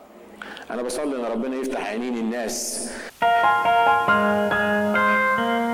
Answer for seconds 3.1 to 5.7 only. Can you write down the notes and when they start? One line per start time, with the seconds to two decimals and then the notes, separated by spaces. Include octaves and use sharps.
3.22 A#4 F5 A#5
3.43 G#5 C6
3.65 A#4 F5 A#5
3.86 G#5 C6
4.08 G#3 C6 F6
4.51 G#3 D#6 G#6
4.94 C5 C6 F6
5.38 A#3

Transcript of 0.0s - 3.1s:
أنا بصلي إن ربنا يفتح عينين الناس